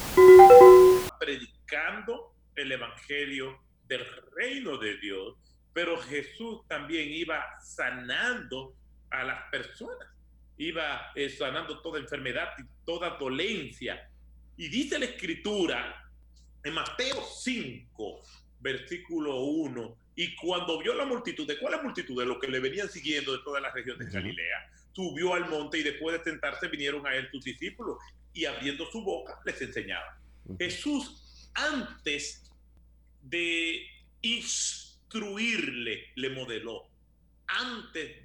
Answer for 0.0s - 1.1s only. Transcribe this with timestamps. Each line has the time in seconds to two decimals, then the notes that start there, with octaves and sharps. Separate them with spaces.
0.17 F#4
0.28 F#4
0.39 G5
0.50 B4
0.61 F#4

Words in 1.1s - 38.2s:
predicando el evangelio del reino de Dios, pero Jesús también iba sanando a las personas iba eh, sanando toda enfermedad y toda dolencia. Y dice la escritura en Mateo 5, versículo 1, y cuando vio la multitud, ¿de cuál la multitud? De los que le venían siguiendo de todas las regiones de Galilea, subió al monte y después de sentarse vinieron a él sus discípulos y abriendo su boca les enseñaba. Jesús antes de instruirle, le modeló. Antes